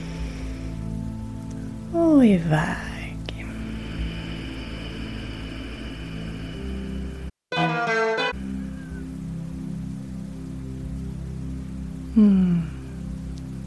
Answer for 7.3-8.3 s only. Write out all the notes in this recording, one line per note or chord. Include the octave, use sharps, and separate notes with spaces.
D#2 B4
A#3
A3
C4 B4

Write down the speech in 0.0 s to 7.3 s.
Och iväg.